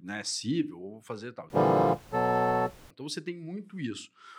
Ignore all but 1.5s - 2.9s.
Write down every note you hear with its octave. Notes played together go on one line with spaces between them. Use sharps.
A#2 D3 E3 F3 G3 A#3
B2 F#3 A4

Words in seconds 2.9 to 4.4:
Então você tem muito isso.